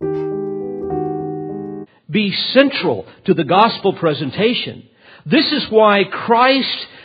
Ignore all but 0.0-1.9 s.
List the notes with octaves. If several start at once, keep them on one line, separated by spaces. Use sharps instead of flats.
D#3 G4
G#3
B3
G4
D#3 F#4
D#3
G#3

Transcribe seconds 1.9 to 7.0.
be central to the gospel presentation. This is why Christ